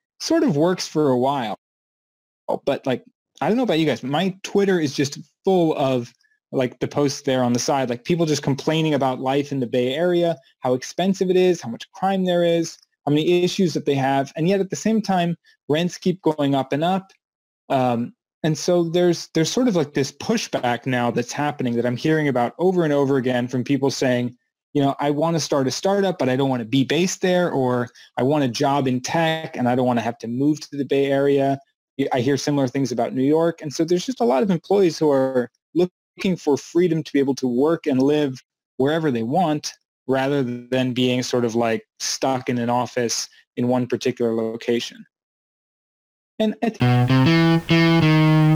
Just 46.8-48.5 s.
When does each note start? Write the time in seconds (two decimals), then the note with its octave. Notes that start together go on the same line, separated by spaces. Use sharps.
46.82 B2
47.10 C3
47.26 E3
47.70 E3
48.02 D#3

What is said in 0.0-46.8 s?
sort of works for a while. But like, I don't know about you guys, but my Twitter is just full of like the posts there on the side, like people just complaining about life in the Bay Area, how expensive it is, how much crime there is, how many issues that they have, and yet at the same time, rents keep going up and up. Um, and so there's there's sort of like this pushback now that's happening that I'm hearing about over and over again from people saying, you know, I want to start a startup, but I don't want to be based there, or I want a job in tech and I don't want to have to move to the Bay Area. I hear similar things about New York. And so there's just a lot of employees who are looking for freedom to be able to work and live wherever they want rather than being sort of like stuck in an office in one particular location. And